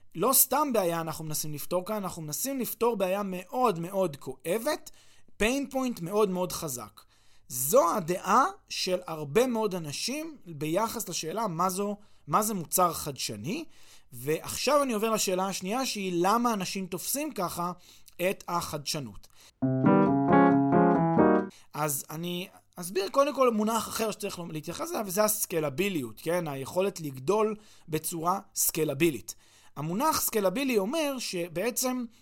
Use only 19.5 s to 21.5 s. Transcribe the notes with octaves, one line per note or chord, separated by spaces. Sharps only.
C3
D#3 G3 B3
C#3
F3 G#3 C#4
C#3
F3 G#3 C#4
E3
G3 A#3 D#4 F#4